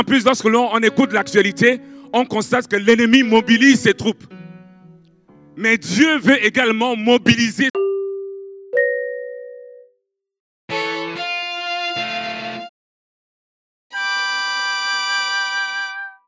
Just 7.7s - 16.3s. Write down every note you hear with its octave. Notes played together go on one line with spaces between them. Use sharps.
G4
B4 C#5 A#6
E3 A4 C#5
F4 F5
A3 F4
G5 B5 D6